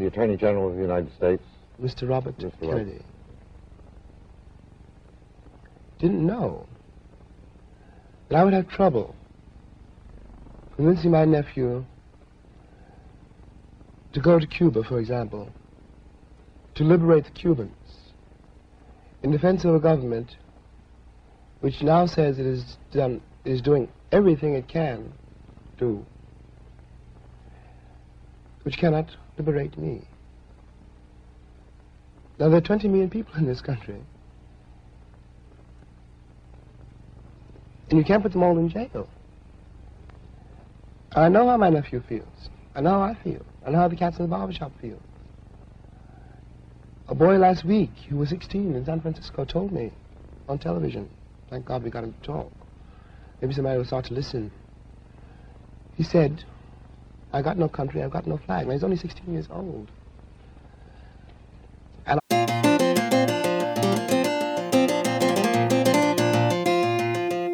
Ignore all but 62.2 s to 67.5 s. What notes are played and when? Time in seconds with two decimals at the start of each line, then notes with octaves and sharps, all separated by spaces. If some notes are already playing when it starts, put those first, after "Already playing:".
62.31 A#2 F4
62.48 A#2 F4
62.63 F3 D4
62.79 F3 C4
62.96 A#2 A#3
63.11 A#2 C4
63.28 F3 D4
63.44 F3
63.60 A#2
63.76 A#2
63.83 G3
63.92 F3 A#3
64.08 F3 C4
64.24 A#2 D4
64.41 A#2
64.57 F3
64.72 F3 C4
64.88 A#2 D4
65.04 A#2 C4
65.20 F3 C4
65.28 A#3
65.36 F3 G3
65.44 A#3
65.54 A#2
65.70 A#2 C4
65.85 F3 C4
65.94 D4
66.02 F3
66.18 A#2 D4
66.33 A#2
66.50 F3
66.66 F3 F4
66.83 A#2
66.99 A#2
67.15 F3
67.31 F3